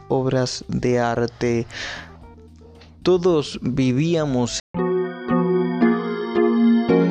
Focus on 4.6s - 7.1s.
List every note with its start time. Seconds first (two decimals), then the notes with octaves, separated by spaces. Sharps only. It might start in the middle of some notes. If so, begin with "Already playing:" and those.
4.74 F3 B3 F#4
5.28 F3 B3 F#4
5.81 A#3 F4 G#4
6.35 A#3 F4 G#4
6.88 F3 G#3 C#4 F#4 A#4